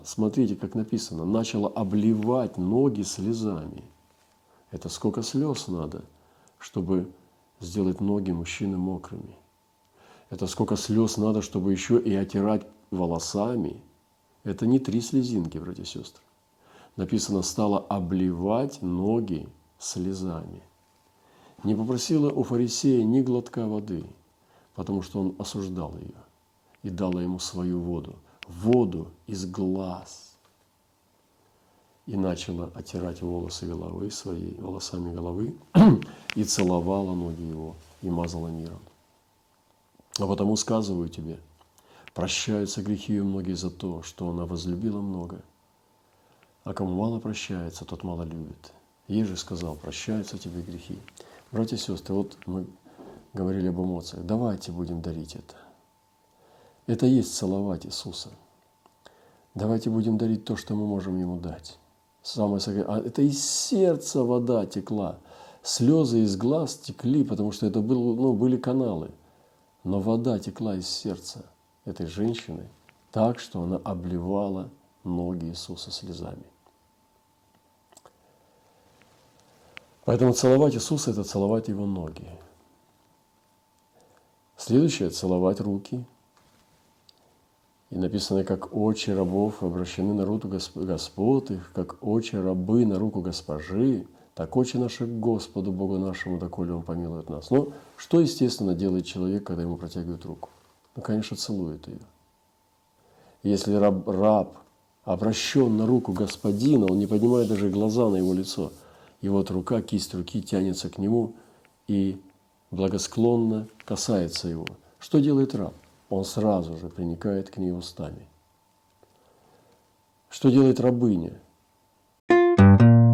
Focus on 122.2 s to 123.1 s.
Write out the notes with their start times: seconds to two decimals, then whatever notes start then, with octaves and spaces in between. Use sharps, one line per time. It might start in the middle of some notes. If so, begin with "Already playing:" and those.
122.30 F4
122.58 G2
122.80 A#2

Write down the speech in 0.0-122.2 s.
смотрите, как написано, начала обливать ноги слезами. Это сколько слез надо, чтобы сделать ноги мужчины мокрыми. Это сколько слез надо, чтобы еще и отирать волосами. Это не три слезинки, братья и сестры. Написано, стала обливать ноги слезами. Не попросила у фарисея ни глотка воды, потому что он осуждал ее и дала ему свою воду, воду из глаз. И начала отирать волосы головы своей, волосами головы, и целовала ноги его, и мазала миром. А потому сказываю тебе, прощаются грехи ее многие за то, что она возлюбила много. А кому мало прощается, тот мало любит. Ей же сказал, прощаются тебе грехи. Братья и сестры, вот мы говорили об эмоциях. Давайте будем дарить это. Это есть целовать Иисуса. Давайте будем дарить то, что мы можем Ему дать. Самое а это из сердца вода текла. Слезы из глаз текли, потому что это был, ну, были каналы– но вода текла из сердца этой женщины так, что она обливала ноги Иисуса слезами. Поэтому целовать Иисуса– это целовать Его ноги. Следующее– целовать руки. И написано, как очи рабов обращены на руку Господ их, как очи рабы на руку госпожи– так очи наши к Господу Богу нашему, доколе Он помилует нас. Но что, естественно, делает человек, когда ему протягивают руку? Ну, конечно, целует ее. Если раб, раб обращен на руку господина, он не поднимает даже глаза на его лицо. И вот рука, кисть руки тянется к нему и благосклонно касается его. Что делает раб? Он сразу же приникает к ней устами. Что делает рабыня?